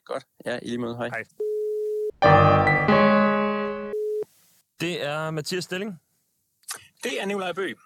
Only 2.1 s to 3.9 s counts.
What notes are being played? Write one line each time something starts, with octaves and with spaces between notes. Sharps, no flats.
G1 D#3 D5 G5
B6
G#3 C#5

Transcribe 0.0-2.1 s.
Godt. Ja, i lige måde. Hej. Hej.